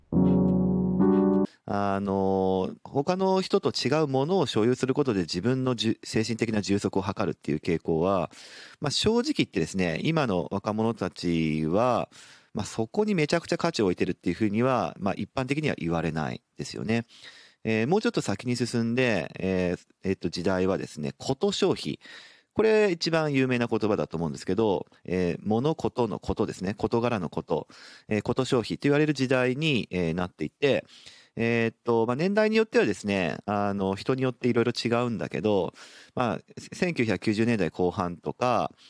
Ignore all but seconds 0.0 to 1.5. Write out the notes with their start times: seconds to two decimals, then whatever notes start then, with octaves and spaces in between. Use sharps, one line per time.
0.12 E2 C#3 F#3 C#4
1.00 G3 D4 F#4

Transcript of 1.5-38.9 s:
あの、他の人と違うものを所有することで自分の精神的な充足を図るっていう傾向は、まあ、正直言ってですね、今の若者たちは、まあ、そこにめちゃくちゃ価値を置いてるっていうふうには、まあ、一般的には言われないですよね。えー、もうちょっと先に進んで、えー、えー、っと、時代はですね、こと消費。これ一番有名な言葉だと思うんですけど、えー、物事のことですね。事柄のこと、えー、こと消費と言われる時代に、えー、なっていて、えー、っと、まあ、年代によってはですね、あの、人によっていろいろ違うんだけど、まあ、1990年代後半とか、